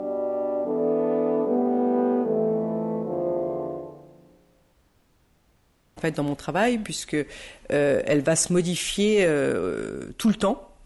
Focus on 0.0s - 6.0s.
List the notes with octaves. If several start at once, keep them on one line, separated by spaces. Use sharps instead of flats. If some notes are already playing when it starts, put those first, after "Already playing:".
Already playing: B2 G3 D4
E3 B3 D4 A4
A2 G3 B3
F2 E3 A3
E2 D3 F3